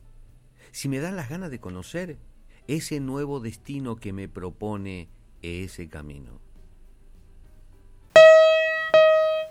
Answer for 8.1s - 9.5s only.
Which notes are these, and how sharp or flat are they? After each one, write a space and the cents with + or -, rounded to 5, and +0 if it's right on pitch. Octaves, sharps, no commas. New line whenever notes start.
D#5 +40
D#5 +20